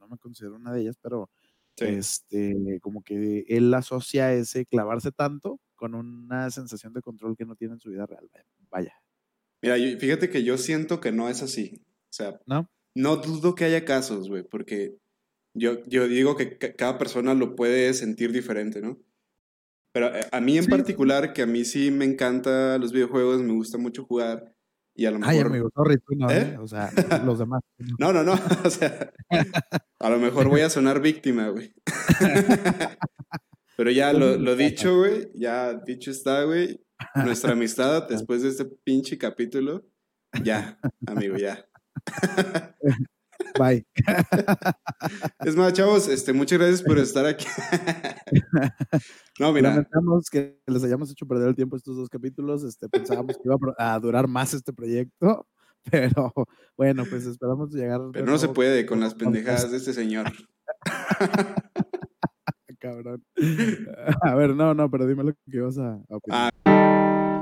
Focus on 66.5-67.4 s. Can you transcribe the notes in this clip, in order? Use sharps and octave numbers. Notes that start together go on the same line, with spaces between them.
D#3 G3 D#4 A4